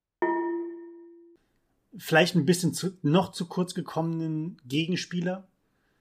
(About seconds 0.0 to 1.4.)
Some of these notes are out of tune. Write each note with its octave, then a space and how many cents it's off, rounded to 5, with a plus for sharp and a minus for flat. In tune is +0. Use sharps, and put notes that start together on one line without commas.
F4 -45